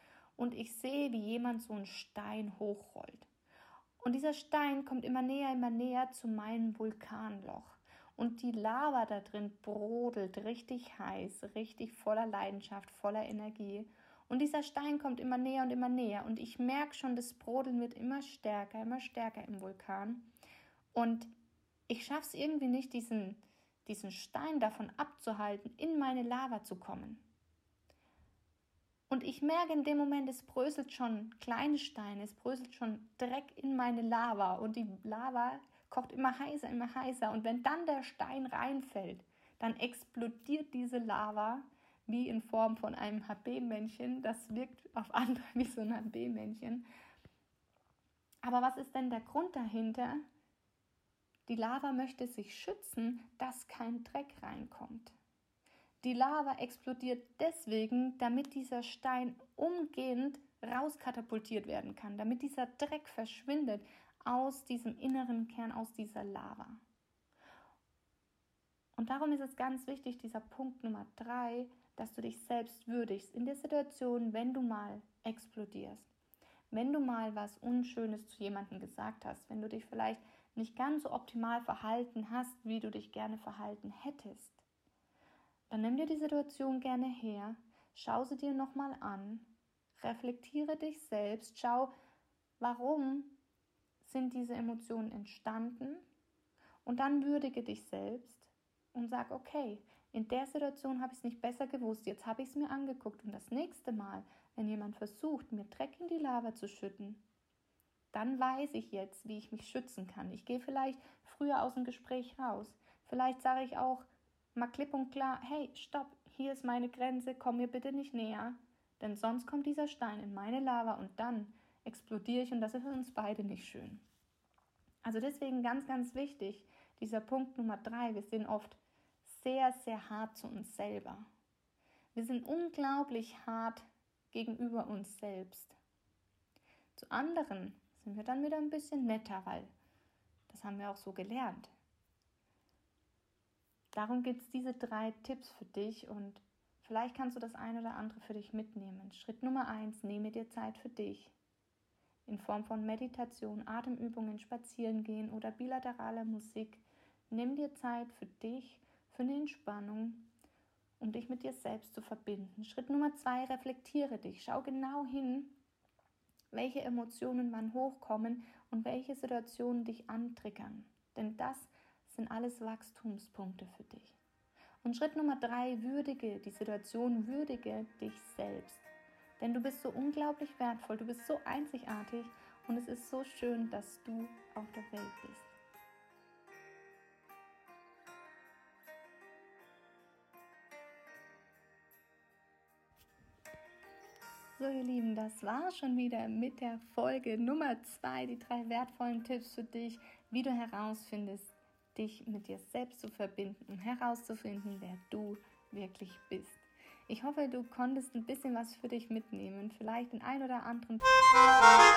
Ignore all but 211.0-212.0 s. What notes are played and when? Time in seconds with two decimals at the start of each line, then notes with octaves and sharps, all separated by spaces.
211.03 C5
211.21 C6
211.34 C4 B4
211.47 G5
211.61 A3 A#4 F5
211.78 F4 G#4